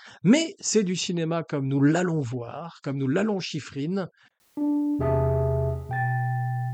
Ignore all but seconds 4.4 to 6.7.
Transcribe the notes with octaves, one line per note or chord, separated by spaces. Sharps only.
D4
E2 C3 G#4 E5 A5 D#6
B2 G5 A6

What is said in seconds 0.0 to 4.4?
Mais c'est du cinéma comme nous l'allons voir, comme nous l'allons chiffrine.